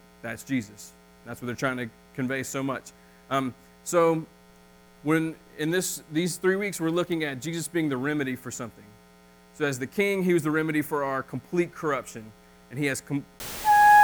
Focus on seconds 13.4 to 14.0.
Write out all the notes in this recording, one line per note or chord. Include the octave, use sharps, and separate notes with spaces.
G#5